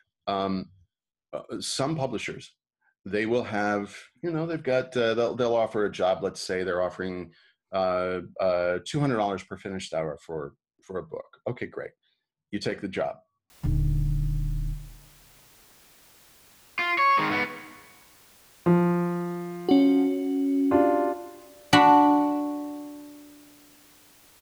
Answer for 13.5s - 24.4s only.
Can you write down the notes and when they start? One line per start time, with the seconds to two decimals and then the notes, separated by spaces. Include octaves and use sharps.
13.63 D#1 D3
16.79 F4
16.98 C#5
17.18 D#3 G#3
17.30 G#2 B3
18.66 F3
19.69 C#4 F#4
20.71 D4 F4 G4
21.73 D4 F#4 F#5 B5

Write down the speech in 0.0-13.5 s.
Um, uh, some publishers they will have you know they've got uh, they'll, they'll offer a job let's say they're offering uh, uh, $200 per finished hour for, for a book. Okay, great. You take the job.